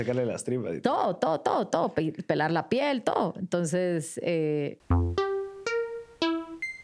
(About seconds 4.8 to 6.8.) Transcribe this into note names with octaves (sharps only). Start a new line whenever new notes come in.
F2
G4
A#4
E4
C7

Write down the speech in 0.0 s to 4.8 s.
sacarle las tripas. todo, todo, todo, todo. Pelar la piel, todo. Entonces, eh,